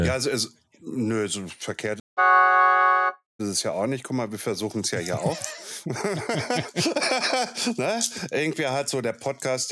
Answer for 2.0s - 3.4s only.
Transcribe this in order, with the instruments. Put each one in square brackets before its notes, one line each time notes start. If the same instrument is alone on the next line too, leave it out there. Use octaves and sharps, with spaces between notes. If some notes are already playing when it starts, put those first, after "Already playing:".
[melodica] F#4 G#4 C#5 F#5